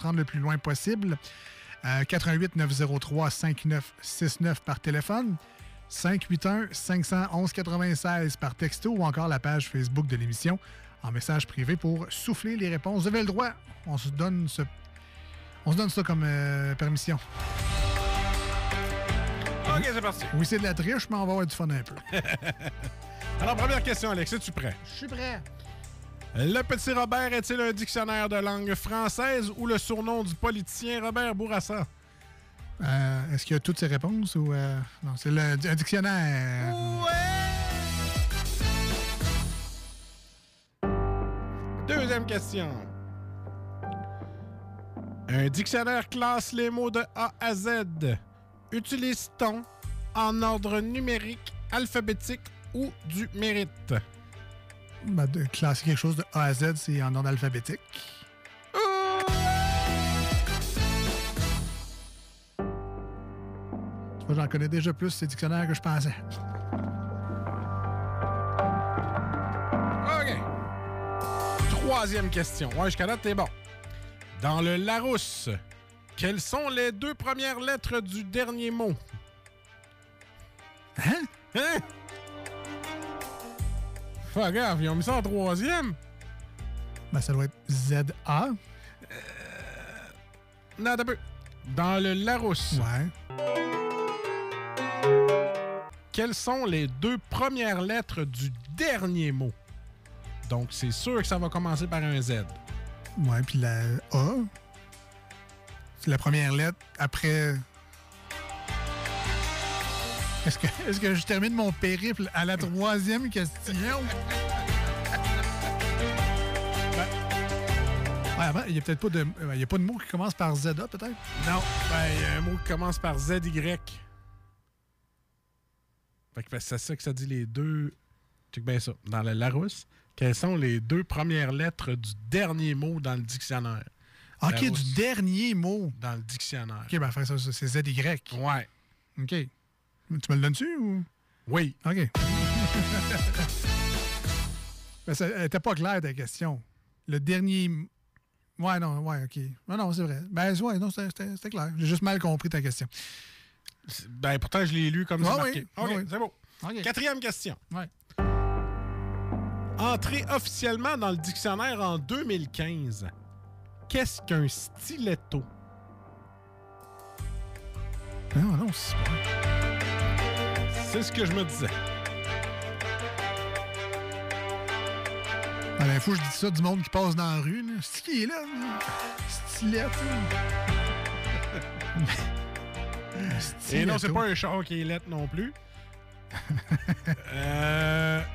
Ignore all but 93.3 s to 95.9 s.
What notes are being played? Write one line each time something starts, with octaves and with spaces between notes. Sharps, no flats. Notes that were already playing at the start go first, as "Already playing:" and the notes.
Already playing: C3
D4
B3
E4
E3 A4
A4
A3
G#4
A#2 G4
A#2
C4 F#4
C#3
G3
D#3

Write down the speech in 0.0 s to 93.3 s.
rendre le plus loin possible. Euh, 88 903 5969 par téléphone. 581 511 96 par texto ou encore la page Facebook de l'émission en message privé pour souffler les réponses. Vous avez le droit. On se donne, ce... On se donne ça comme euh, permission. OK, c'est parti. Oui, c'est de la triche, mais on va avoir du fun un peu. Alors, première question, Alex. Es-tu prêt? Je suis prêt. Le petit Robert est-il un dictionnaire de langue française ou le surnom du politicien Robert Bourassa? Euh, Est-ce qu'il y a toutes ces réponses ou. euh, Non, c'est un dictionnaire. Deuxième question. Un dictionnaire classe les mots de A à Z. Utilise-t-on en ordre numérique, alphabétique ou du mérite? De classer quelque chose de A à Z, c'est en ordre alphabétique. J'en connais déjà plus ces dictionnaires que je pensais. OK. Troisième question. Ouais, jusqu'à date, t'es bon. Dans le Larousse, quelles sont les deux premières lettres du dernier mot? Hein? Hein? Fuck off, ils ont mis ça en troisième? Ben, ça doit être ZA. Non, t'as peu. Dans le Larousse, Ouais.